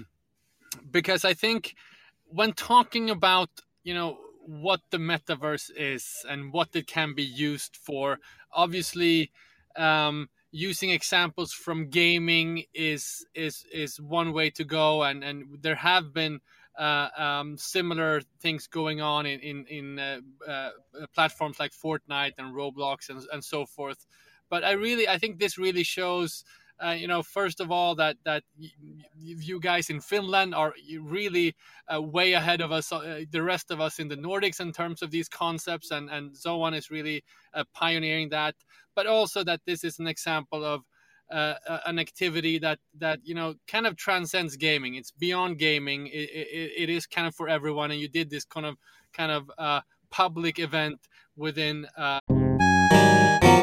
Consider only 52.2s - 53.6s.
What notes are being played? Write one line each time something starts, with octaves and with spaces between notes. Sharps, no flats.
F1 G#2 C3
F#2 G#5
G#2 D#3 F#3 G3
F#2 D#3 F3 F#3 A#3 B3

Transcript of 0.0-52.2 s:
because I think when talking about you know what the metaverse is and what it can be used for, obviously. Um, using examples from gaming is is is one way to go, and and there have been uh, um, similar things going on in in, in uh, uh, platforms like Fortnite and Roblox and and so forth. But I really I think this really shows uh, you know, first of all, that that you guys in Finland are really uh, way ahead of us, uh, the rest of us in the Nordics in terms of these concepts, and and so on is really uh, pioneering that. But also that this is an example of uh, an activity that that you know kind of transcends gaming. It's beyond gaming. It, it, it is kind of for everyone, and you did this kind of kind of uh, public event within uh,